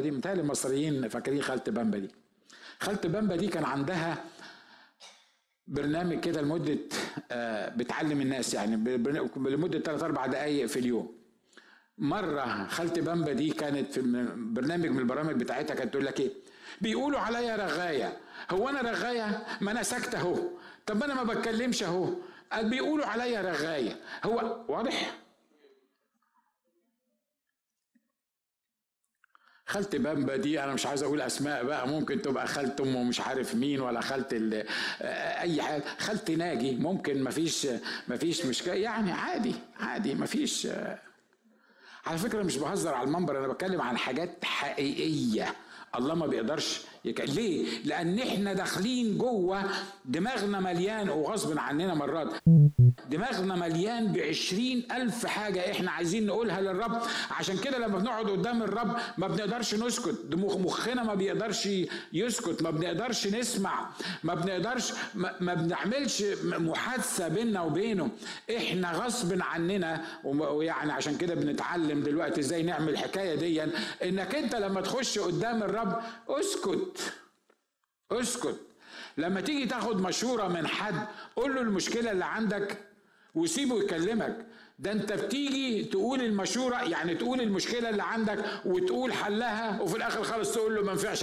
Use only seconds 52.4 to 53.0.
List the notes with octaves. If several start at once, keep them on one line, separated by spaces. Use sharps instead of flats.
E3
D3
B2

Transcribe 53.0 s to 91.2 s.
دماغنا مليان بعشرين ألف حاجة إحنا عايزين نقولها للرب. عشان كده لما بنقعد قدام الرب ما بنقدرش نسكت. مخنا ما بيقدرش يسكت ما بنقدرش نسمع ما بنقدرش ما, ما بنعملش محادثة بيننا وبينه. إحنا غصب عننا ويعني عشان كده بنتعلم دلوقتي إزاي نعمل الحكاية دي إنك أنت لما تخش قدام الرب اسكت. اسكت. لما تيجي تاخد مشورة من حد قول له المشكلة اللي عندك وسيبه يكلمك. ده انت بتيجي تقول المشورة يعني تقول المشكلة اللي عندك وتقول حلها وفي الآخر خالص تقول له ما ينفعش